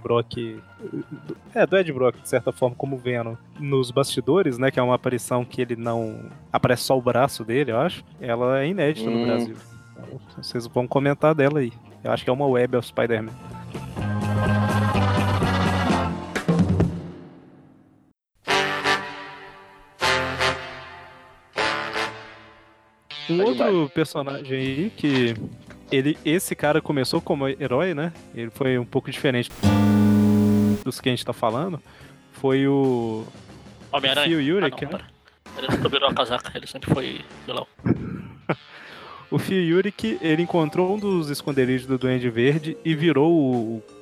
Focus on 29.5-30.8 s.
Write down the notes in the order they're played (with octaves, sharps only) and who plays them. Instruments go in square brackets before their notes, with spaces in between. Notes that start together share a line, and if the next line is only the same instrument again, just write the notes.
[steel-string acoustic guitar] G#2 G#3 A#3 D4 B4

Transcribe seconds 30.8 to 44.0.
dos que a gente tá falando. Foi o Homem-Aranha. Phil Ah, não, né? Ele nunca virou a casaca, ele sempre foi vilão. O Phil Yurik, ele encontrou um dos esconderijos do Duende Verde e virou o